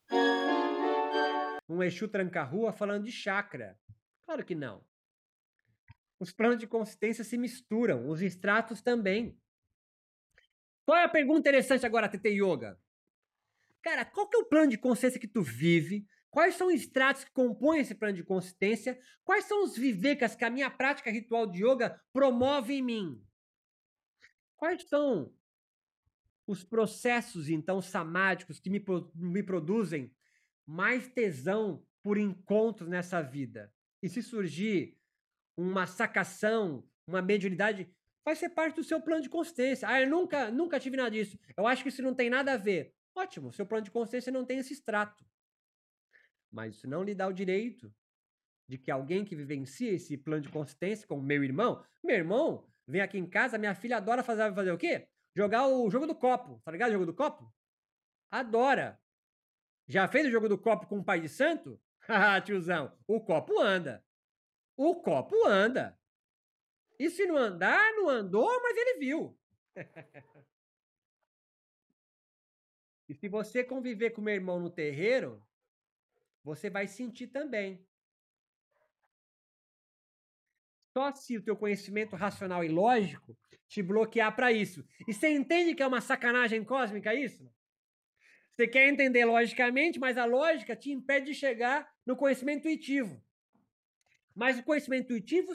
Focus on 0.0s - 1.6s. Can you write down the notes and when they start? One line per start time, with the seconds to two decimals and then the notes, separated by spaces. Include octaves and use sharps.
0.12 A#3 C#4 F#4 G#6
0.46 D4 F4 G#4
0.78 D4 F#4 A4
1.12 D4 F#4 A4 G6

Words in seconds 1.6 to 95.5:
um Exu tranca-rua falando de chakra. Claro que não. Os planos de consistência se misturam, os extratos também. Qual é a pergunta interessante agora, TT Yoga? Cara, qual que é o plano de consciência que tu vive? Quais são os extratos que compõem esse plano de consistência? Quais são os vivecas que a minha prática ritual de yoga promove em mim? Quais são os processos, então, samádicos que me, me produzem mais tesão por encontros nessa vida? E se surgir uma sacação, uma mediunidade, vai ser parte do seu plano de consciência. Ah, eu nunca, nunca tive nada disso. Eu acho que isso não tem nada a ver. Ótimo, seu plano de consciência não tem esse extrato. Mas isso não lhe dá o direito de que alguém que vivencia esse plano de consistência, como meu irmão, meu irmão vem aqui em casa, minha filha adora fazer, fazer o quê? Jogar o jogo do copo. Tá ligado o jogo do copo? Adora. Já fez o jogo do copo com o pai de santo? Haha, tiozão, o copo anda. O copo anda. E se não andar, não andou, mas ele viu. e se você conviver com meu irmão no terreiro, você vai sentir também. Só se o teu conhecimento racional e lógico te bloquear para isso. E você entende que é uma sacanagem cósmica isso? Você quer entender logicamente, mas a lógica te impede de chegar no conhecimento intuitivo. Mas o conhecimento intuitivo